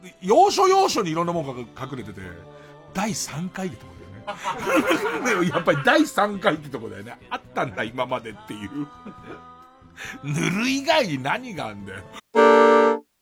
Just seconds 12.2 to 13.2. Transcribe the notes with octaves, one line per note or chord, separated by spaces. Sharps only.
A#3 D4 G4 A4